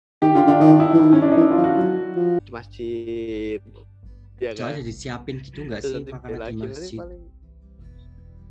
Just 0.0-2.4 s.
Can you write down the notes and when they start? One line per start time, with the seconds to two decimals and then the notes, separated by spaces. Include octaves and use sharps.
0.22 D#3 G4
0.35 D3 F4
0.47 D3 D4
0.60 D#3 D#4
0.80 E4
0.93 E3
0.99 D#3
1.13 C#4
1.22 D4
1.32 D#4
1.37 E3
1.41 E4
1.51 F4
1.57 F3
1.64 F#4
1.76 F#3
2.16 F3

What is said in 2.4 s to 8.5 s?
Di masjid. Ya kan? soalnya disiapin gitu nggak sih makanan di masjid? paling